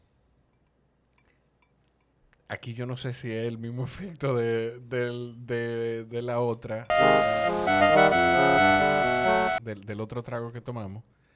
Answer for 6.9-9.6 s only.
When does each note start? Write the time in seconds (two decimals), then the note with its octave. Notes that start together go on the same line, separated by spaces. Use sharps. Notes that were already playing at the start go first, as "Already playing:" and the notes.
Already playing: D#5 F5
6.98 C3 D#3 G#3
7.21 A2
7.44 F3 G#3
7.66 G2 E5 F#5
7.81 D#5 F5
7.88 D#3
7.94 G3 E5 F#5
8.11 F2 E5 F#5
8.34 C#3 F3
8.57 G2
8.79 D3 G3
9.01 B2
9.24 F#3 A3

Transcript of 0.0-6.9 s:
Aquí yo no sé si es el mismo efecto de, del- de- de la otra,